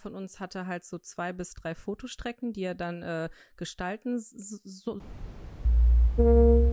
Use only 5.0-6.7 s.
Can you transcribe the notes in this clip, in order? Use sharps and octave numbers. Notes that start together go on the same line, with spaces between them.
A#1
C2 A#3